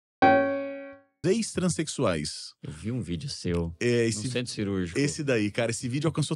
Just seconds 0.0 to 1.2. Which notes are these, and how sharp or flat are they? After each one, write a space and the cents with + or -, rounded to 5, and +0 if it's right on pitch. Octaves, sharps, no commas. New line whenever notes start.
C#4 +0 G5 -25